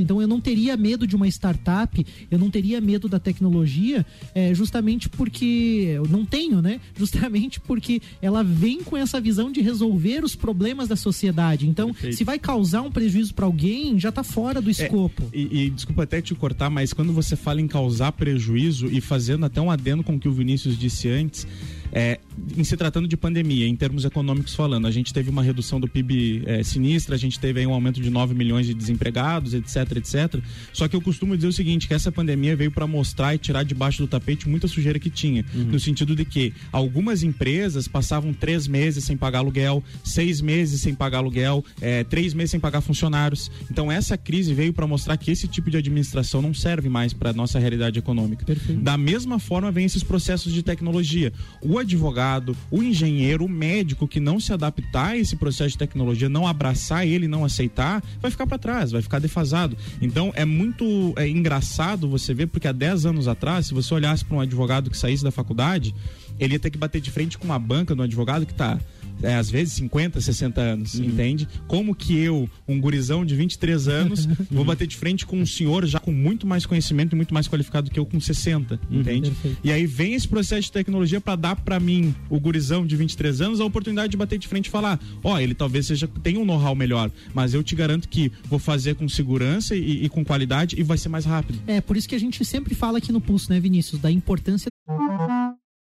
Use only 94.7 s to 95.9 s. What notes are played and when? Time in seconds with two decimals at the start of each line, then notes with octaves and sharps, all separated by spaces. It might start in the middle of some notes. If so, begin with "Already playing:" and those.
94.88 D#3
94.98 D4
95.08 G3
95.18 E3
95.28 B3